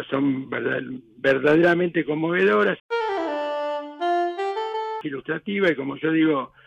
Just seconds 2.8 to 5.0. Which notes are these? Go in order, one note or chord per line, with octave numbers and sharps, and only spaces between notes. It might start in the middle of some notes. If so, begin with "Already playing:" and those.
A#4
A4
G4
E4
D4
F4
G4
A4
A4